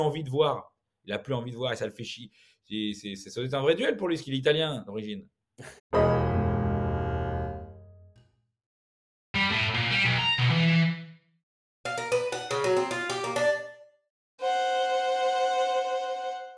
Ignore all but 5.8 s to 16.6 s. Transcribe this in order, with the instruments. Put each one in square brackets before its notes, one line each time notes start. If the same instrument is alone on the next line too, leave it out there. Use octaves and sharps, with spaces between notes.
[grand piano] E1 C5 B5 [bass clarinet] D#2 [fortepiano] G#4 A#4 D#5
[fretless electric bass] F#2 G#3 B3
[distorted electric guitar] G3
A2
A#2
G3
B1
A#5
B2
E3
[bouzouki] F5
A#4
B4
F#5
C#3
F#3
C4
F4
G4
A#3
D4
[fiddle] C5 F#5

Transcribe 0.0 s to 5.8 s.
envie de voir. Il a plus envie de voir et ça le fait chier. C'est, c'est, c'est, ça doit être un vrai duel pour lui, parce qu'il est italien d'origine.